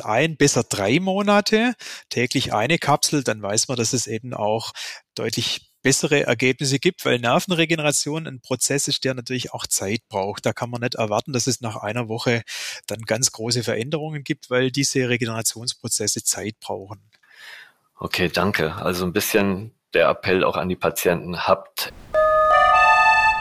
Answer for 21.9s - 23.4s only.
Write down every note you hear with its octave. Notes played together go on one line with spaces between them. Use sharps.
D#5 D#6
D5 F5 F#5
A5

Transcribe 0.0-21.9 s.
ein, besser drei Monate, täglich eine Kapsel, dann weiß man, dass es eben auch deutlich bessere Ergebnisse gibt, weil Nervenregeneration ein Prozess ist, der natürlich auch Zeit braucht. Da kann man nicht erwarten, dass es nach einer Woche dann ganz große Veränderungen gibt, weil diese Regenerationsprozesse Zeit brauchen. Okay, danke. Also ein bisschen der Appell auch an die Patienten, habt